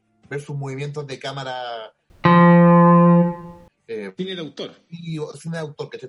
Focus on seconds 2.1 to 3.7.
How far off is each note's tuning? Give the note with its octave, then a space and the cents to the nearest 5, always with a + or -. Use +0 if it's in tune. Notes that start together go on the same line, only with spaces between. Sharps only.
F3 -20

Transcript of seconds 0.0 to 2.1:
Ver sus movimientos de cámara